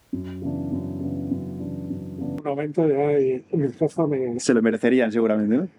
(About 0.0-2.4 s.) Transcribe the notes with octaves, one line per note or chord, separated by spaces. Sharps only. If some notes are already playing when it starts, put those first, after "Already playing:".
F#2
C#3 E3 B3 D4
F#2
C#3 E3 B3 D4
F#2
C#3 E3 B3 D4
F#2
C#3 E3 B3 D4